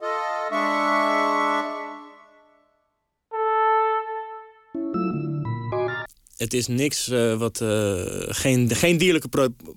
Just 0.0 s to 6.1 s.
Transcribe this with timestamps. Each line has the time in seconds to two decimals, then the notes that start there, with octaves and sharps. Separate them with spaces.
0.01 F4 A4 D#5
0.52 G#3 D4 E5 C#6
3.33 A4
4.75 C#4 E4
4.94 F#3 A3 E4 F4 E6
5.13 D3
5.45 A#2 B5
5.72 F#4 D#5 G#5 C6 D6
5.88 A#5 F6 A6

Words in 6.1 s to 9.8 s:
het is niks eh, wat. eh, geen, geen dierlijke pro-